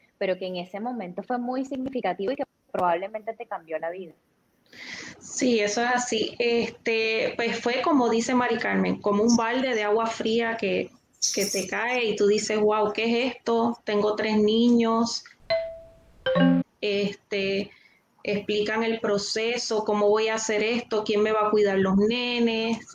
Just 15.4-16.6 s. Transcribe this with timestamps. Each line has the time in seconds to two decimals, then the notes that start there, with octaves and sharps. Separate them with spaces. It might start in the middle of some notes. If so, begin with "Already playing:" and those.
15.50 E5
16.26 C5
16.35 F3 C4 D5